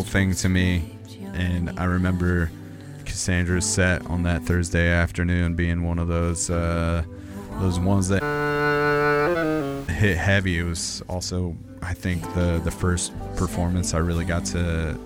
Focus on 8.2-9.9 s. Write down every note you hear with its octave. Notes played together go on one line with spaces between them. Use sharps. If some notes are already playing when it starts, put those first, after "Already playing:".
Already playing: D3
F3
E3
D#3
C#3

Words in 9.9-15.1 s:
hit heavy. It was also I think the the first performance I really got to